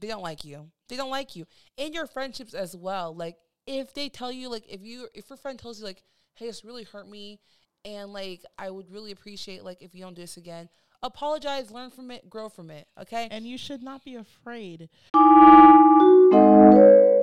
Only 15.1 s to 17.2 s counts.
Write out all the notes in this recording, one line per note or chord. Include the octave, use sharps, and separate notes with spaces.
D#4 E4 G#5 D6
F#4
G#3 C4 D#4 A4 D#5 F#5
B4 C#5